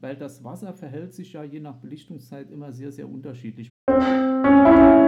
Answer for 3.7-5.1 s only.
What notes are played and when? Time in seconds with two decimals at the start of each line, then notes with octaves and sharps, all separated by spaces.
3.88 C4
4.44 C#4
4.65 E4
4.71 C#4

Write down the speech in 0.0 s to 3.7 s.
Weil das Wasser verhält sich ja je nach Belichtungszeit immer sehr, sehr unterschiedlich.